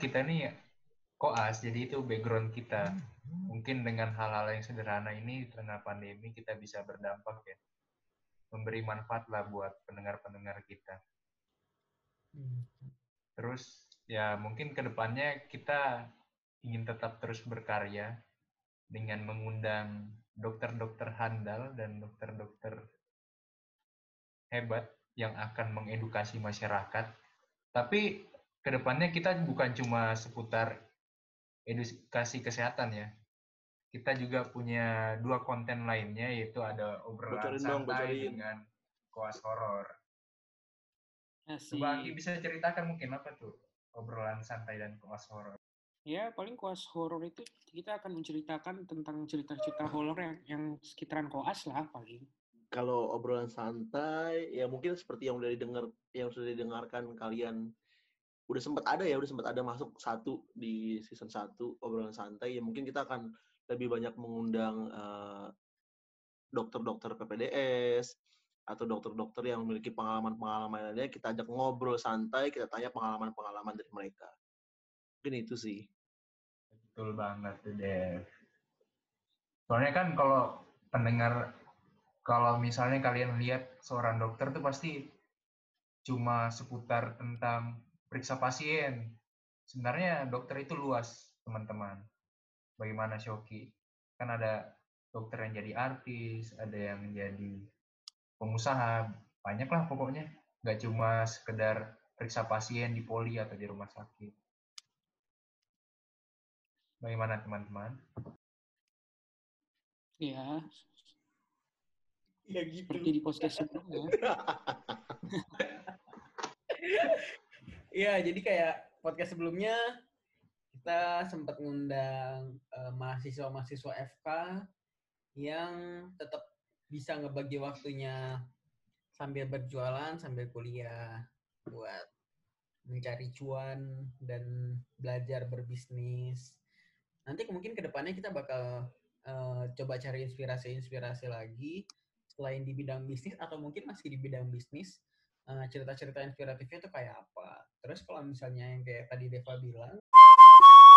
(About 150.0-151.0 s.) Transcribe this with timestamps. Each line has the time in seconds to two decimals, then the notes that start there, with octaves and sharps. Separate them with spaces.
150.14 C6
150.38 C6
150.61 C#6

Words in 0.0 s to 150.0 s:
kita ini koas, jadi itu background kita. Mungkin dengan hal-hal yang sederhana ini di tengah pandemi kita bisa berdampak ya. Memberi manfaat lah buat pendengar-pendengar kita. Hmm. Terus ya mungkin ke depannya kita ingin tetap terus berkarya dengan mengundang dokter-dokter handal dan dokter-dokter hebat yang akan mengedukasi masyarakat. Tapi ke depannya kita bukan cuma seputar edukasi kesehatan ya. Kita juga punya dua konten lainnya yaitu ada obrolan Bocorin dong, santai bocorin. dengan koas horor. Asik. Coba bisa ceritakan mungkin apa tuh obrolan santai dan koas horor. Ya, paling koas horor itu kita akan menceritakan tentang cerita-cerita horor yang, yang sekitaran koas lah paling. Kalau obrolan santai, ya mungkin seperti yang udah didengar, yang sudah didengarkan kalian udah sempat ada ya, udah sempat ada masuk satu di season 1 obrolan santai. Ya mungkin kita akan lebih banyak mengundang eh, dokter-dokter PPDS atau dokter-dokter yang memiliki pengalaman-pengalaman lainnya. Kita ajak ngobrol santai, kita tanya pengalaman-pengalaman dari mereka. Mungkin itu sih. Betul banget tuh, Dev. Soalnya kan kalau pendengar, kalau misalnya kalian lihat seorang dokter tuh pasti cuma seputar tentang periksa pasien. Sebenarnya dokter itu luas, teman-teman. Bagaimana Shoki? Kan ada dokter yang jadi artis, ada yang jadi pengusaha, banyak lah pokoknya. Nggak cuma sekedar periksa pasien di poli atau di rumah sakit. Bagaimana teman-teman? Ya, ya gitu seperti di podcast sebelumnya. Iya, jadi kayak podcast sebelumnya kita sempat ngundang eh, mahasiswa-mahasiswa FK yang tetap bisa ngebagi waktunya sambil berjualan, sambil kuliah buat mencari cuan dan belajar berbisnis. Nanti mungkin ke depannya kita bakal eh, coba cari inspirasi-inspirasi lagi selain di bidang bisnis atau mungkin masih di bidang bisnis eh, cerita-cerita inspiratifnya itu kayak apa. Terus kalau misalnya yang kayak tadi Deva bilang